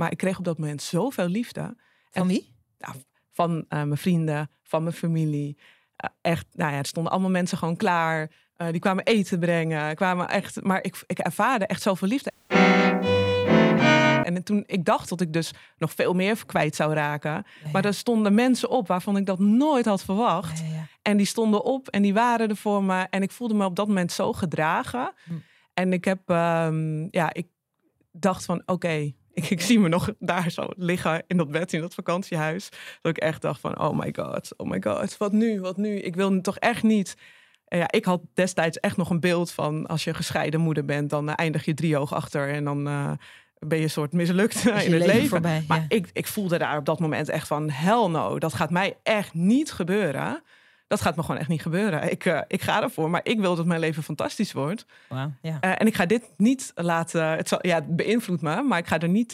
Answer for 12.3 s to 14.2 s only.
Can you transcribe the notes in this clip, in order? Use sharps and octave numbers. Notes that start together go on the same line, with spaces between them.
F#3 G3 B3 D#4
G2 B4
D#3 E3 F#3 A3 C4 D4
C#3 A#3 D#4 G5 F#6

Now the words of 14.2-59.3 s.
En toen ik dacht dat ik dus nog veel meer kwijt zou raken. Maar er stonden mensen op waarvan ik dat nooit had verwacht. Ja, en die stonden op en die waren er voor me. En ik voelde me op dat moment zo gedragen. Hm. En ik heb, um, ja, ik dacht van oké, ik, ik, zie me nog daar zo liggen in dat bed in dat vakantiehuis. Dat ik echt dacht van, oh my god, oh my god, wat nu, wat nu? Ik wil toch echt niet... ja, ik had destijds echt nog een beeld van als je gescheiden moeder bent, dan uh, eindig je driehoog achter en dan uh, ben je een soort mislukt in het leven. leven. Voorbij, maar ik, ik voelde daar op dat moment echt van, hell no, dat gaat mij echt niet gebeuren. Dat gaat me gewoon echt niet gebeuren. Ik, uh, ik ga ervoor, maar ik wil dat mijn leven fantastisch wordt. Wow, ja. Uh, en ik ga dit niet laten. Het, zal, ja, het beïnvloedt me, maar ik ga er niet.